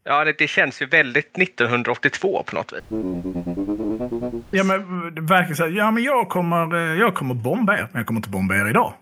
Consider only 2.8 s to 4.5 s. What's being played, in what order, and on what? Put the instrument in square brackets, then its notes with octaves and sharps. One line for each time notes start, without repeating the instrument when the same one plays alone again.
[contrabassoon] A2
F#2
F2
F#2
F2
F2
G2
G#2
A2
G#2
A2
B2
A#2
B2
A#2